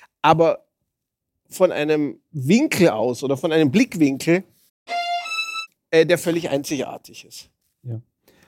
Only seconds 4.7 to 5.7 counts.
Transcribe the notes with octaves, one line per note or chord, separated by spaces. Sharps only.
F5
E6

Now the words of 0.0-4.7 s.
aber von einem Winkel aus oder von einem Blickwinkel,